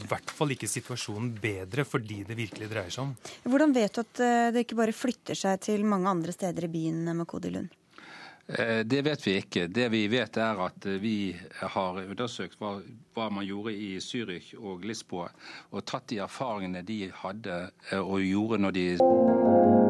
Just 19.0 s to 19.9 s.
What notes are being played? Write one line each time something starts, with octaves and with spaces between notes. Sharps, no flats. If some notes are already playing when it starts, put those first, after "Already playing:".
Already playing: F3 C4
A#2
A#3
G#2
G#2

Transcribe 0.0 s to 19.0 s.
i hvert fall ikke situasjonen bedre for de det virkelig dreier seg om. Hvordan vet du at eh, det ikke bare flytter seg til mange andre steder i byen med Kodi Lund? Eh, det vet vi ikke. Det vi vet er at vi har undersøkt hva hva man gjorde i Zürich og Lisboa, og tatt de erfaringene de hadde eh, og gjorde når de,